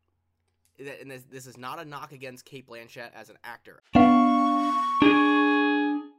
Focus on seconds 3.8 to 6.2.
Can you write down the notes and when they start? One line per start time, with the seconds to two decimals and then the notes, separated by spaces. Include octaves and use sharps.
3.95 B3 D4 F5 C#6
5.02 D4 G#4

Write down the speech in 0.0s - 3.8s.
and this, this is not a knock against Cate Blanchett as an actor.